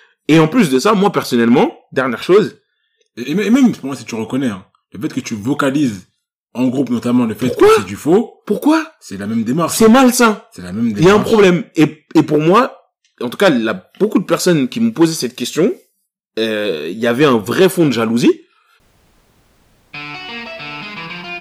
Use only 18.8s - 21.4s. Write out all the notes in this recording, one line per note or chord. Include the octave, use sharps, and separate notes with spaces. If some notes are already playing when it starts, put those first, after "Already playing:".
D3
F#4
A#3
E5
D3
G#3
E3
F3
F4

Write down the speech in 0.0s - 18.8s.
Et en plus de ça, moi, personnellement, dernière chose, Et, même, pour moi, si tu reconnais, hein, le fait que tu vocalises, en groupe notamment, le fait Pourquoi que c'est du faux, pourquoi? c'est la même démarche. C'est malsain. C'est la même démarche. Il y a un problème. Et, et pour moi, en tout cas, là, beaucoup de personnes qui m'ont posé cette question, euh, il y avait un vrai fond de jalousie